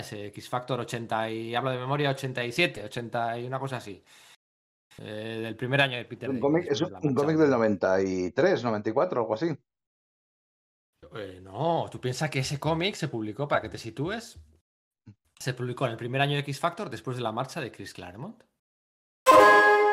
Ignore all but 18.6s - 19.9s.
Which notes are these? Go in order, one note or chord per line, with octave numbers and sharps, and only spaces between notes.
C5
D#4
G#4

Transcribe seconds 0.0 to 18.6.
Ese X Factor 80 y hablo de memoria 87, 80 y una cosa así. Eh, del primer año de Peter. Un cómic, es un cómic del 93, 94, algo así. Eh, no, tú piensas que ese cómic se publicó, para que te sitúes, se publicó en el primer año de X Factor después de la marcha de Chris Claremont.